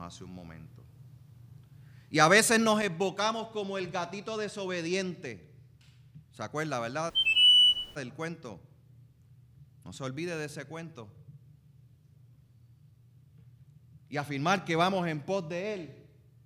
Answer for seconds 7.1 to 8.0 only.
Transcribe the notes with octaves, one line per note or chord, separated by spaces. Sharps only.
G7
E7
F#7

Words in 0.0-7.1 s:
hace un momento? Y a veces nos evocamos como el gatito desobediente. ¿Se acuerda, verdad,